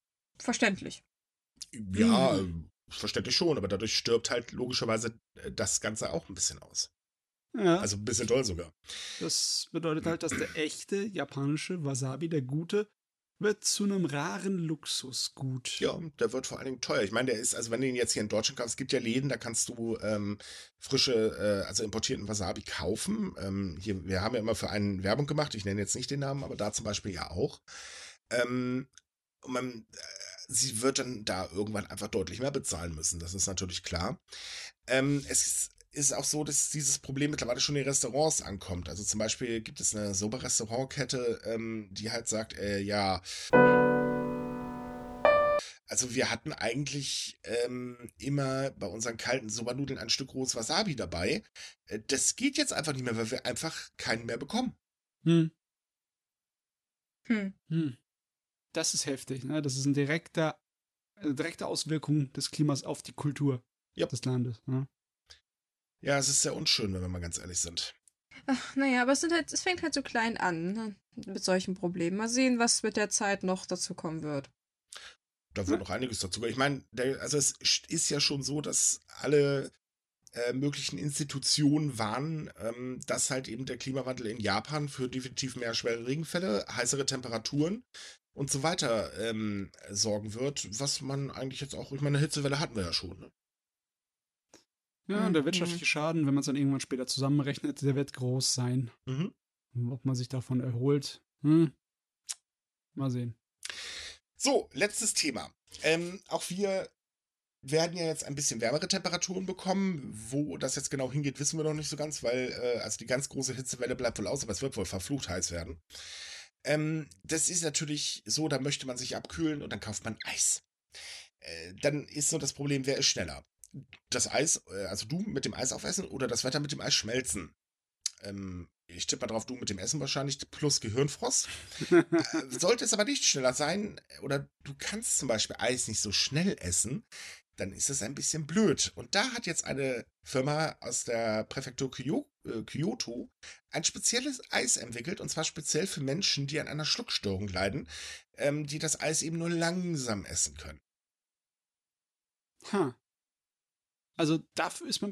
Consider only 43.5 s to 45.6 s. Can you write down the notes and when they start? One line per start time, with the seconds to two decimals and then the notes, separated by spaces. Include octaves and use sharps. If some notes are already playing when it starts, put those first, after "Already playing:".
43.53 D3 F#3 B3 B4
45.25 D5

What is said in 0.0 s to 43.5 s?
Verständlich. Ja, äh, verständlich schon, aber dadurch stirbt halt logischerweise äh, das Ganze auch ein bisschen aus. Ja, Also ein bisschen doll sogar. das bedeutet halt, dass der echte japanische Wasabi, der gute, wird zu einem raren Luxusgut. Ja, der wird vor allen Dingen teuer. Ich meine, der ist, also wenn du ihn jetzt hier in Deutschland kaufst, es gibt ja Läden, da kannst du ähm, frische, äh, also importierten Wasabi kaufen. Ähm, hier, wir haben ja immer für einen Werbung gemacht, ich nenne jetzt nicht den Namen, aber da zum Beispiel ja auch. Ähm, und man, äh, sie wird dann da irgendwann einfach deutlich mehr bezahlen müssen, das ist natürlich klar. Ähm, es ist, ist auch so, dass dieses Problem mittlerweile schon in Restaurants ankommt. Also zum Beispiel gibt es eine Soba-Restaurantkette, ähm, die halt sagt, äh, ja,